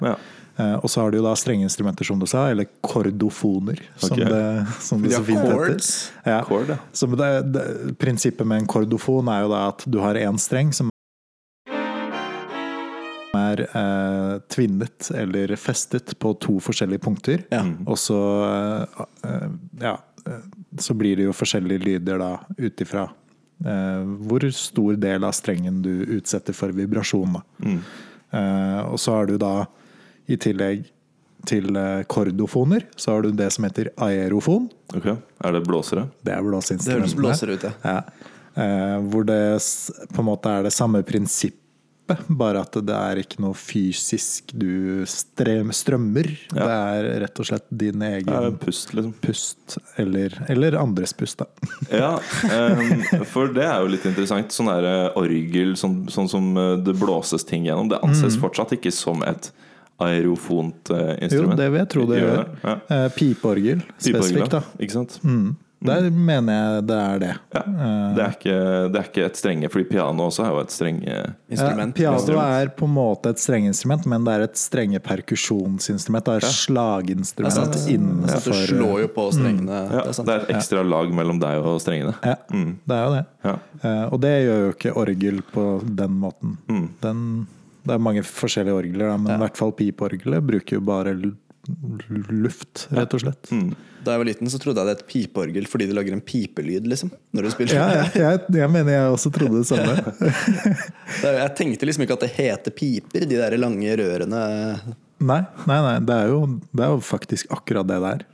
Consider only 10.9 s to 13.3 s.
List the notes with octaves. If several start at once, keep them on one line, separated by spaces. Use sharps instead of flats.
A3 C4 D4 D#4
D#3 F#3 F4 G5
C#4 E4 A#4 C#5
D#5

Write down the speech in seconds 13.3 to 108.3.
er eh, tvinnet eller festet på to forskjellige punkter. Ja. Og så eh, ja, eh, så blir det jo forskjellige lyder da ut ifra hvor stor del av strengen du utsetter for vibrasjon. Da. Eh, og så har du da i tillegg til eh, kordofoner, så har du det som heter aerofon. Ok, Er det blåsere? Det er Det høres blåsere ut, ja. Ja. Eh, hvor det på en måte er det samme prinsippet, bare at det er ikke noe fysisk du strømmer. Ja. Det er rett og slett din Ja, egen pust, liksom. pust, eller, eller andres pust, da. Ja, um, for det er jo litt interessant. Sånn der eh, orgel, sånn, sånn som eh, det blåses ting gjennom, det anses fortsatt ikke som et aerofont instrument? Jo, det vil jeg tro det gjør. Ja. Eh, pipeorgel spesifikt, da. Ikke sant? Der mener jeg det er det. Ja. Det, er ikke, det er ikke et strenge, fordi piano også er jo et strenge Instrument. Ja, piano Instrument. er på en måte et strengeinstrument, men det er et strenge perkusjonsinstrument. Det er et Det er slaginstrument sant. Det innenfor slår jo på strengene. ja, det er sant. Det er et ekstra lag mellom deg og strengene. Ja, det er jo det. Ja. Eh, og det gjør jo ikke orgel på den måten. Den, det er mange forskjellige orgler, men Ja. i hvert fall pipeorgelet bruker jo bare luft, rett og slett. Da jeg var liten, så trodde jeg det het pipeorgel fordi de lager en pipelyd, liksom. Når du spiller. Ja, jeg, jeg, jeg mener jeg også trodde det samme. Jeg tenkte liksom ikke at det heter piper, de der lange rørene. Nei, nei, nei det, er jo, det er jo faktisk akkurat det det er.